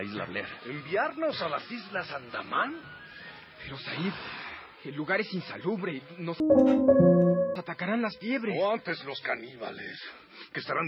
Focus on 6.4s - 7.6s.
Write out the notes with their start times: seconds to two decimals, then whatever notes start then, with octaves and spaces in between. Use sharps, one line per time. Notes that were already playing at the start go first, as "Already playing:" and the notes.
Already playing: D#4
6.50 C#5
6.55 C4 C5
6.77 C4
6.88 C#5
6.99 F3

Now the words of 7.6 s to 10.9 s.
atacarán las fiebres. O antes los caníbales, que estarán